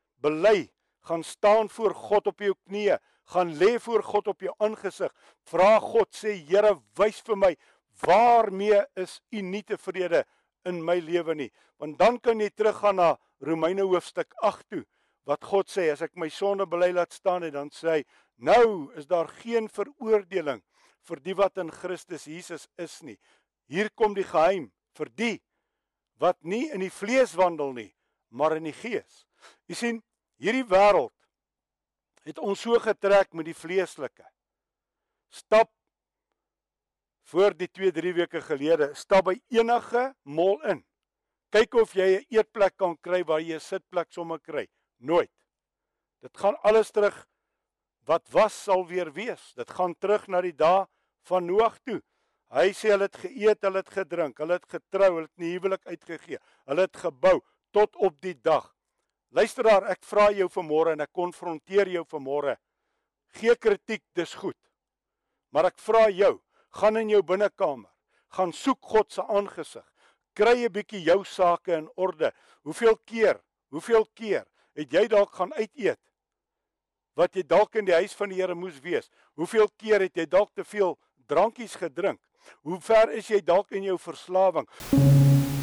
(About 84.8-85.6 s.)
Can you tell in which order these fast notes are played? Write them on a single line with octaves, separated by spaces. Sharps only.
C#4 C#3 B3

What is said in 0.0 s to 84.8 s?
bely, gaan staan voor God op jou knieë, gaan lê voor God op jou aangesig. Vra God sê Here, wys vir my waarmee is U nie tevrede in my lewe nie? Want dan kan jy teruggaan na Romeine hoofstuk 8 toe wat God sê as ek my sonde bely laat staan en dan sê hy nou is daar geen veroordeling vir die wat in Christus Jesus is nie. Hier kom die geheim vir die wat nie in die vlees wandel nie, maar in die gees. Jy sien, hierdie wêreld het ons so getrek met die vleeslike. Stap voor die 2-3 weke gelede, stap by enige mall in. Kyk of jy 'n eetplek kan kry waar jy 'n sitplek sommer kry. Nooit. Dit gaan alles terug wat was sal weer wees. Dit gaan terug na die dae van Noag toe. Hy sê hulle het geëet, hulle het gedrink, hulle het getrou, hulle het 'n huwelik uitgegee. Hulle het gebou tot op die dag. Luister daar, ek vra jou vanmôre en ek konfronteer jou vanmôre. Gee kritiek, dis goed. Maar ek vra jou, gaan in jou binnekamer, gaan soek God se aangesig. Kry 'n bietjie jou sake in orde. Hoeveel keer? Hoeveel keer het jy dalk gaan uit eet wat jy dalk in die huis van die Here moes wees. Hoeveel keer het jy dalk te veel drankies gedrink? Hoe ver is jy dalk in jou verslawing?